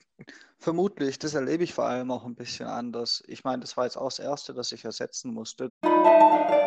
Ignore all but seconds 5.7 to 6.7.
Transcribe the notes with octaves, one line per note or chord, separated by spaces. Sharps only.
D#4 F4 D5 B5
D#4 D#5 E5 A5
A5
D4 D#4 F5
D5 F5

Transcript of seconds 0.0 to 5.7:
Vermutlich, das erlebe ich vor allem auch ein bisschen anders. Ich meine, das war jetzt auch das Erste, das ich ersetzen musste.